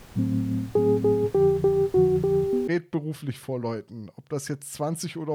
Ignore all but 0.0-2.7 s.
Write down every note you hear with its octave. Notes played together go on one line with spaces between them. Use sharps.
A2 F#3 A3 C4
A2 F#3 A3 C4 G#4
G#4
F2 D3 F3 G4
G4
F2 D3 F3 F#4
G4
B3